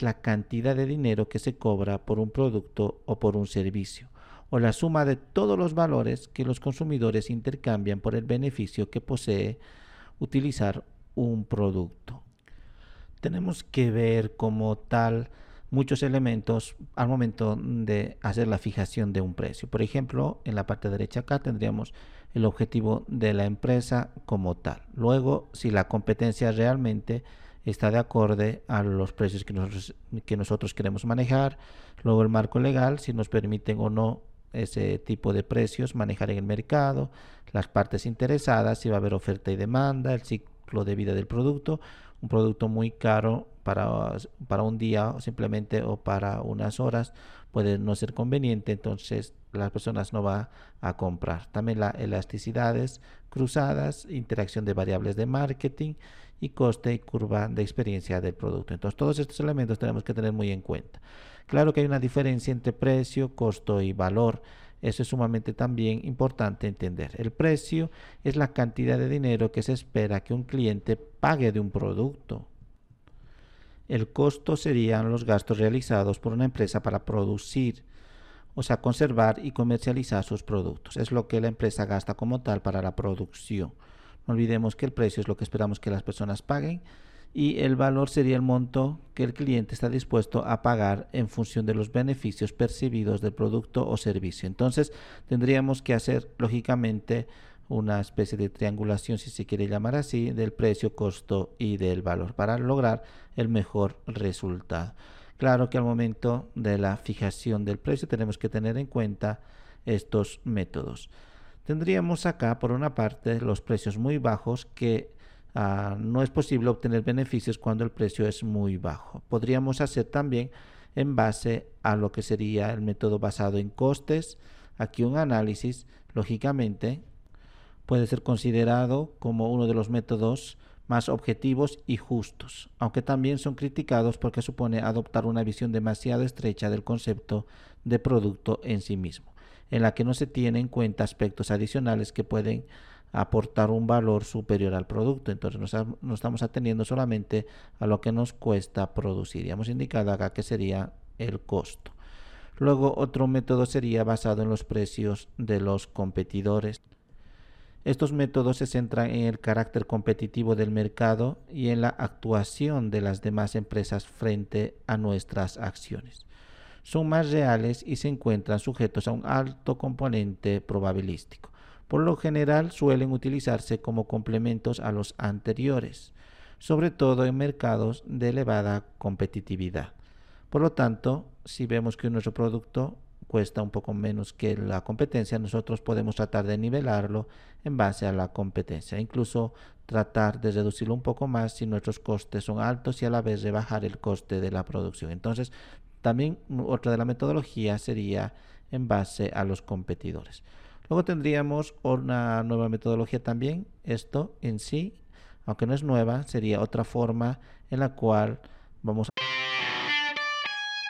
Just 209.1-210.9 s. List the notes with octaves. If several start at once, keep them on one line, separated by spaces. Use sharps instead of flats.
G4 C5
D#2 B2
D4
D5
G#5